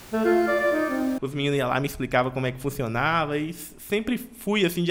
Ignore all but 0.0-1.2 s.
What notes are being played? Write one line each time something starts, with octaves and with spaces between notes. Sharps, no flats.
A3
F4
D5
D5
D#4
C4